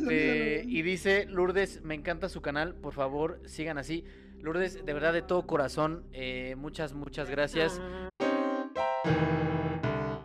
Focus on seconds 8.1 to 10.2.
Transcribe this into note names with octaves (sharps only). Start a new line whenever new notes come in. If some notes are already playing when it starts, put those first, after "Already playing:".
C4 C#4 D#4 G4
C5 E5 G5 A#5
F1 D#3 E3
C2 D3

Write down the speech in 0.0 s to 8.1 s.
este, y dice Lourdes, me encanta su canal, por favor sigan así. Lourdes, de verdad de todo corazón, eh, muchas, muchas gracias. Ah.